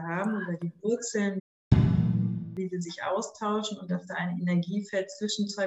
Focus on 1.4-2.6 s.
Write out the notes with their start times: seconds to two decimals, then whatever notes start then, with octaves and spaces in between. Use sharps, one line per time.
1.71 A#2 E3 F#3 A3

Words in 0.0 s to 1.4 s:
haben, über die Wurzeln,